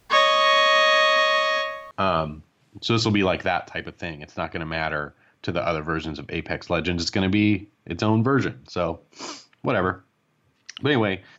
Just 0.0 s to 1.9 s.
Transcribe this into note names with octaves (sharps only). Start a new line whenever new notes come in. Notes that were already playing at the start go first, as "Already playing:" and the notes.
C#5 D#5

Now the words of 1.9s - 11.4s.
Um, so this will be like that type of thing. It's not going to matter to the other versions of Apex Legends. It's going to be its own version. So whatever. But anyway,